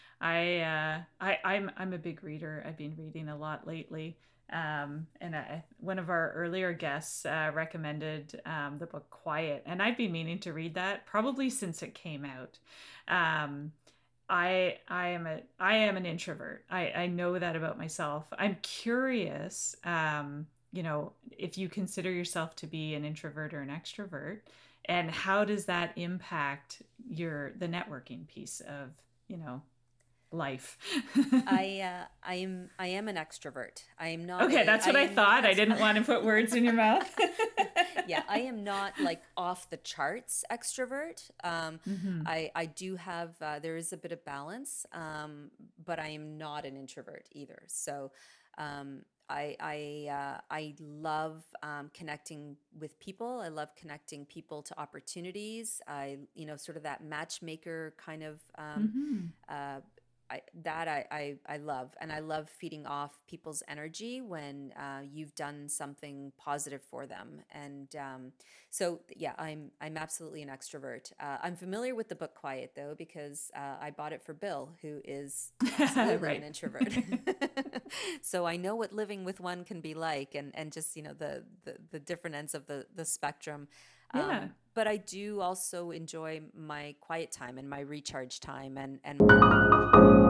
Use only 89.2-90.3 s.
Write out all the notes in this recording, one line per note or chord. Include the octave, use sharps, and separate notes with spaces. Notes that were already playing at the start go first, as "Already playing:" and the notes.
Already playing: A#1 G#2 F3 G#3 C#4
F#6
D#6
F6
D#6
A#1 G#2 F3 G#3 C#4 D#6